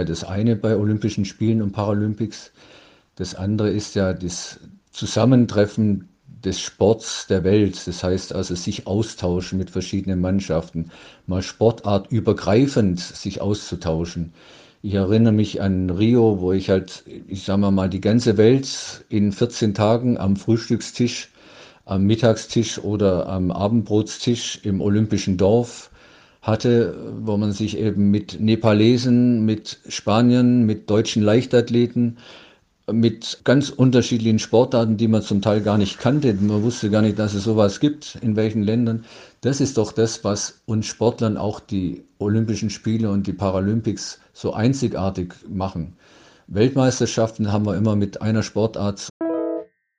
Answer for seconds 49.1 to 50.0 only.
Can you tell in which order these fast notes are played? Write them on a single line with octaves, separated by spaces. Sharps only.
E4 E5 B4 D#5 A4